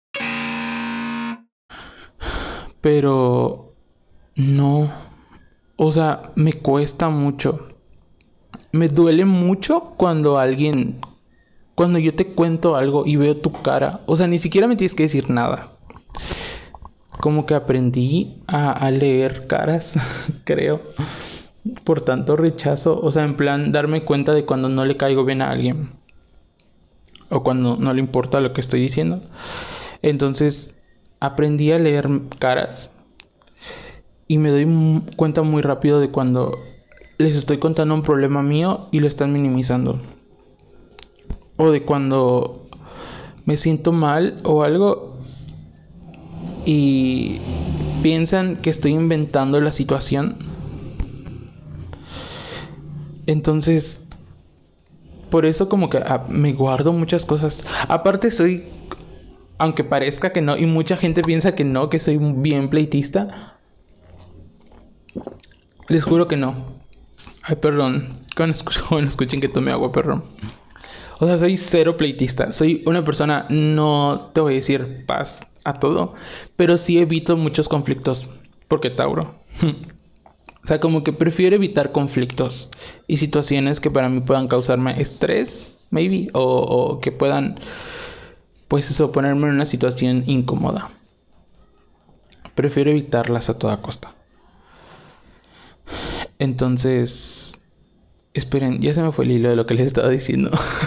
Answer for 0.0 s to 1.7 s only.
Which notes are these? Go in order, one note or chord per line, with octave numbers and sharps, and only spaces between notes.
A#3 C#5